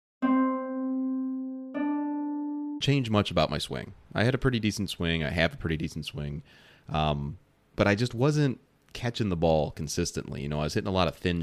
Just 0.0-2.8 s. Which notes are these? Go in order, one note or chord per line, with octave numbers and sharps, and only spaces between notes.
C4
D4